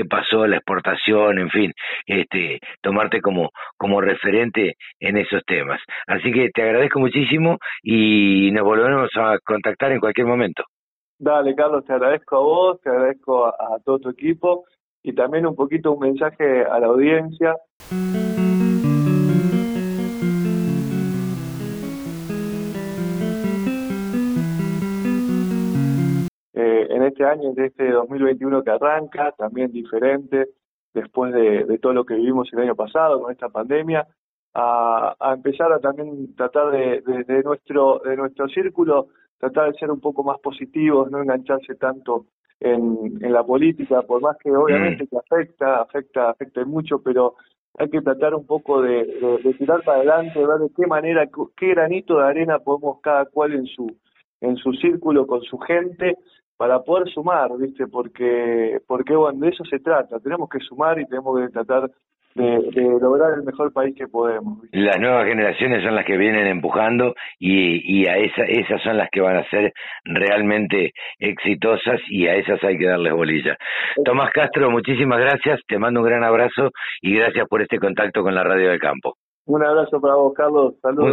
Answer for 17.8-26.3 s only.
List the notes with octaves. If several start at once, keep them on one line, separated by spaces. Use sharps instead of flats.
F#3
A3
F#3
A#3
D3
F#3
F3
A#3
F#3
A#3
F3
A3
C#3
F#3
C3
E3
G#3
C#4
E3
G#3
E3
G3
F3
A3
G3
C4
G3
B3
E3
G3
G3
B3
F#3
A#3
C#3
F3